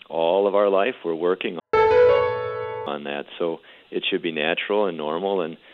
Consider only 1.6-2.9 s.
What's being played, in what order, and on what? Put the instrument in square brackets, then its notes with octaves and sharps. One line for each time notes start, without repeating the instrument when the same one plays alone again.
[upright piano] A4
B4
C#5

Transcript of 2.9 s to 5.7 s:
on that, so it should be natural and normal. And